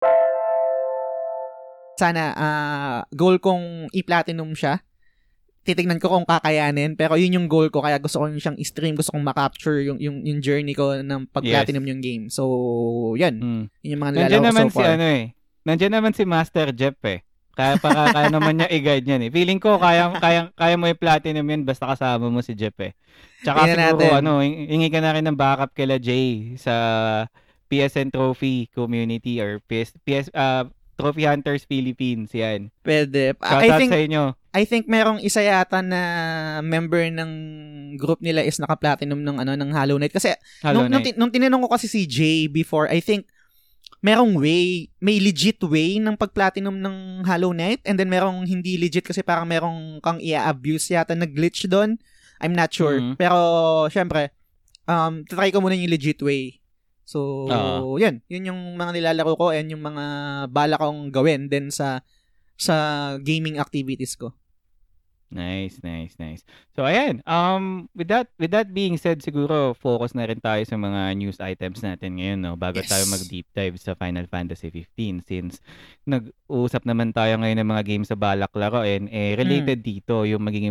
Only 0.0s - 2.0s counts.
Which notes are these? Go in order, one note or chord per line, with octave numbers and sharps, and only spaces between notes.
C5 E5 F5 A5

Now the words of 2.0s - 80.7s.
sana, ah, goal kong i-platinum siya titignan ko kung kakayanin pero yun yung goal ko kaya gusto ko yung siyang i-stream gusto kong ma-capture yung, yung, yung journey ko ng pag-platinum yung game so yun Mm. yun yung mga nilalaro ko naman so si far ano eh. Nandiyan naman si Master Jeff eh. Kaya pa kaya naman niya i-guide yan eh. Feeling ko kaya kaya kaya mo i-platinum yan basta kasama mo si Jeff eh. Tsaka Tingnan siguro natin. ano, hing- hingi ka na rin ng backup kila Jay sa PSN Trophy community or PS PS uh, Trophy Hunters Philippines yan. pwede Shout I think sa inyo. I think merong isa yata na member ng group nila is naka-platinum ng ano ng Hollow Knight kasi Hello, nung, nung, tin- nung tinanong ko kasi si Jay before I think merong way, may legit way ng pag-platinum ng Hollow Knight and then merong hindi legit kasi parang merong kang i-abuse yata na glitch doon. I'm not sure. Mhm. Pero, syempre, um, try ko muna yung legit way. So, Oo. yun. Yun yung mga nilalaro ko and yung mga bala kong gawin din sa sa gaming activities ko. Nice, nice, nice. So ayan, um with that with that being said, siguro focus na rin tayo sa mga news items natin ngayon, no, bago Yes. tayo mag-deep dive sa Final Fantasy 15 since nag-usap naman tayo ngayon ng mga games sa balak laruin, eh related dito yung magiging